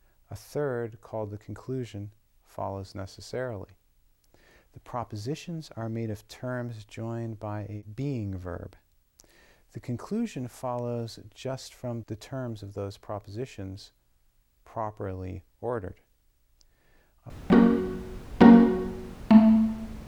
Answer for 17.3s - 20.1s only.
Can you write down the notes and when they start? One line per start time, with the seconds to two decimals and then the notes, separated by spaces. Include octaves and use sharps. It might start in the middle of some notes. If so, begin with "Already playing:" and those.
17.50 F#3 A#3 C#4 F#4 A#4
18.41 F#3 A#3 C#4 F#4 A#4
19.31 A3